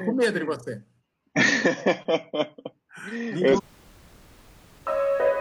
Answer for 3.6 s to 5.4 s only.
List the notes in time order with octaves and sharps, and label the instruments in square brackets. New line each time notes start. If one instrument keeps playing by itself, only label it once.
[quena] C#5 [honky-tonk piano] D#5 E6
[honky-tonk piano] B4 D#5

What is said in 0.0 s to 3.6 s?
com medo de você. Lincoln